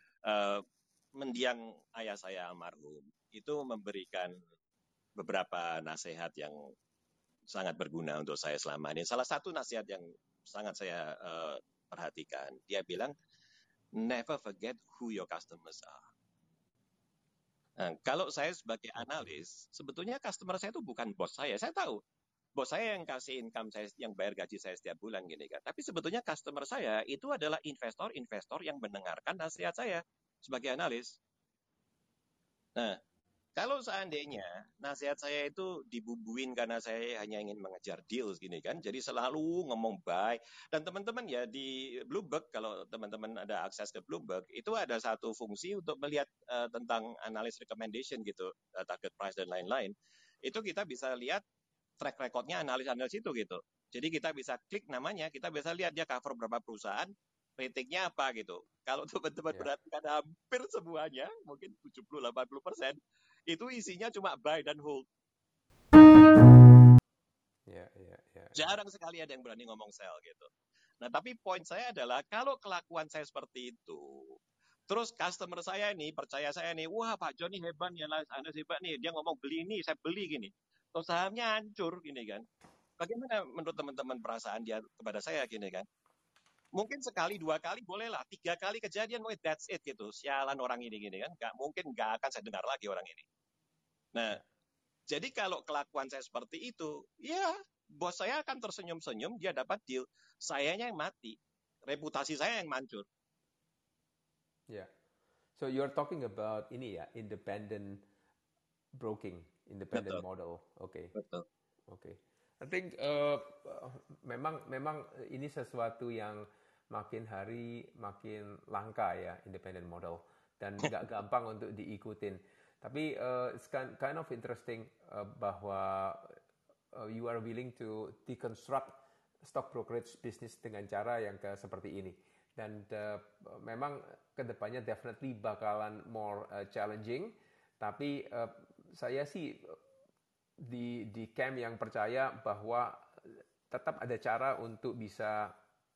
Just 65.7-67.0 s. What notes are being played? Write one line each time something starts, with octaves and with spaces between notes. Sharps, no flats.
D#4
B2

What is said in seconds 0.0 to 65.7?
Uh, mendiang ayah saya almarhum itu memberikan beberapa nasihat yang sangat berguna untuk saya selama ini. Salah satu nasihat yang sangat saya uh, perhatikan, dia bilang, never forget who your customers are. Nah, kalau saya sebagai analis, sebetulnya customer saya itu bukan bos saya. Saya tahu bos saya yang kasih income saya, yang bayar gaji saya setiap bulan gini kan. Tapi sebetulnya customer saya itu adalah investor-investor yang mendengarkan nasihat saya sebagai analis. Nah, kalau seandainya nasihat saya itu dibubuin karena saya hanya ingin mengejar deals gini kan, jadi selalu ngomong buy. Dan teman-teman ya di Bloomberg, kalau teman-teman ada akses ke Bloomberg, itu ada satu fungsi untuk melihat uh, tentang analis recommendation gitu, uh, target price dan lain-lain. Itu kita bisa lihat track recordnya analis-analis itu gitu. Jadi kita bisa klik namanya, kita bisa lihat dia cover berapa perusahaan, ratingnya apa gitu. Kalau teman-teman yeah. perhatikan hampir semuanya, mungkin 70-80 persen, itu isinya cuma buy dan hold.